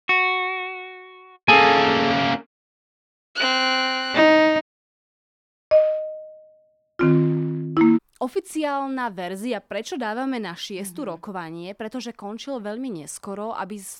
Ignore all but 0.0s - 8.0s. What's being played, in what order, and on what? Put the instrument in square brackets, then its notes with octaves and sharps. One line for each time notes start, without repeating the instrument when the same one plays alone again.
[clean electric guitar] F#4
[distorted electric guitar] A#3 C#4 [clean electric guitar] G#4 A4 G#5
[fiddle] C4 F#6
[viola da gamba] D#4
[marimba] D#5
D#3 C4 F4
A#3 E4